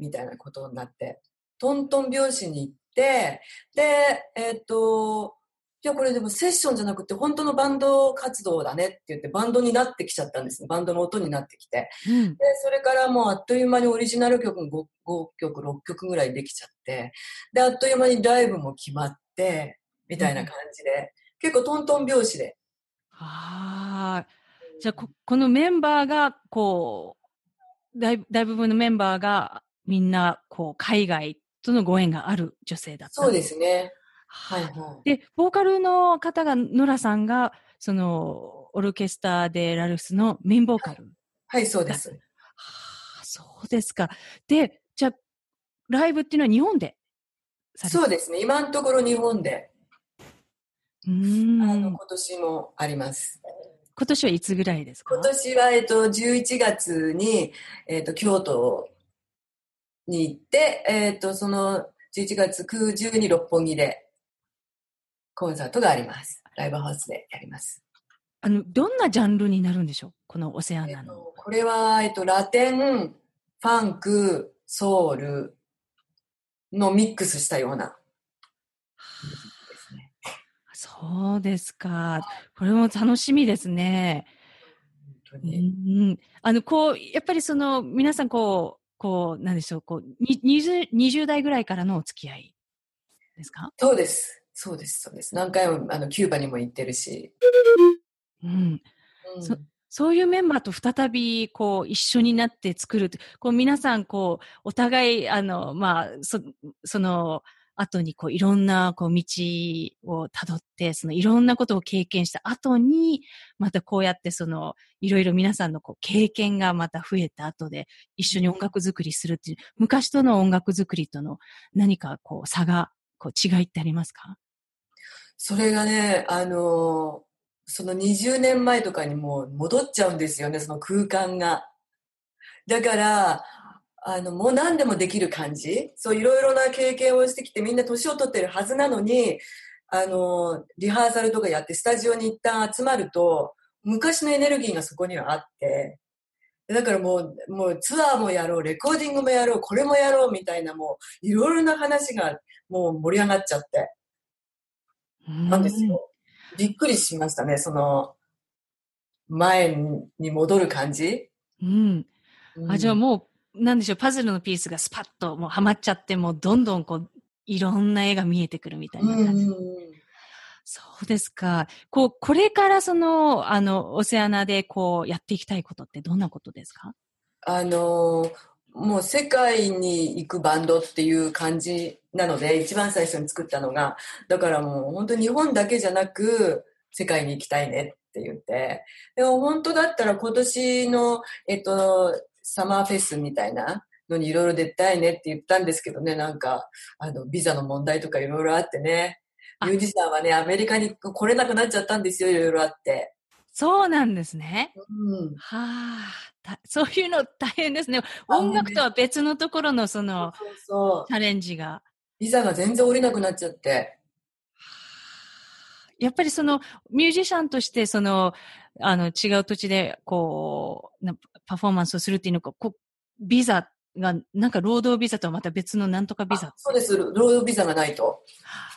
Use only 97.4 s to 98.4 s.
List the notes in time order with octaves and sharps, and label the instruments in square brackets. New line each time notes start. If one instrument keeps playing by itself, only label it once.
[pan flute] B4
B4
A#4
F4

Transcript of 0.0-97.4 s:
みたいなことになって、トントン拍子に行って、で、えっと、いや、これでもセッションじゃなくて、本当のバンド活動だねって言って、バンドになってきちゃったんですね。バンドの音になってきて。うん。で、それからもうあっという間にオリジナル曲 5, 5曲、6曲ぐらいできちゃって、で、あっという間にライブも決まって、みたいな感じで、結構トントン拍子で。ああ。じゃあこ、このメンバーが、こう、大大部分のメンバーが、みんな、こう、海外とのご縁がある女性だった。そうですね。ははいいはい。で、ボーカルの方が、ノラさんが、その、オルケスタでラルスのメインボーカル。はい、そうです。はあ、そうですか。で、じゃあ、ライブっていうのは日本でそうですね。今のところ日本で、うーんあの、今年もあります。今年はいつぐらいですか？今年は、えっと、11月に、えっと、京都 に行って、えっと、その、11月9、10に六本木で、コンサートがあります。ライブハウスでやります。あの、どんなジャンルになるんでしょう？このオセアえナの。っと、これは、えっと、ラテン、ファンク、ソウルのミックスしたような。ですね。そうですか。これも楽しみですね。う本当に。ん、あの、こう、やっぱりその、皆さんこう、こう、なんでしょう、こう、に 20, 20代ぐらいからのお付き合い ですか？そうです。そうです、そうです。何回も、あの、キューバにも行ってるし。